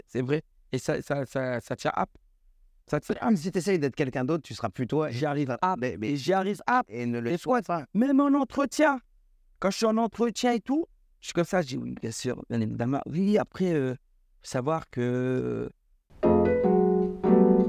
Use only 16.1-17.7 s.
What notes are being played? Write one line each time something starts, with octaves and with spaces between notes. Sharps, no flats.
F2 A3 G#4 D#5
B4
F#3 G#3
F#3 G3 A3 B3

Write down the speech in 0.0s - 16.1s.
C'est vrai. Et ça, ça, ça, ça tient up. Ça Ah, mais si t'essayes d'être quelqu'un d'autre, tu seras plus toi. J'y arrive à Mais, mais Et j'y arrive à et ne le sois pas. Même en entretien. Quand je suis en entretien et tout, je suis comme ça, je dis oui, bien sûr, bien évidemment. Oui, après, euh, savoir que.